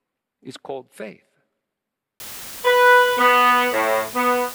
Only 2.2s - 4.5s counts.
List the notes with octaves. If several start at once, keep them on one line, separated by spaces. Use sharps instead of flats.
B4
B3
A2
B3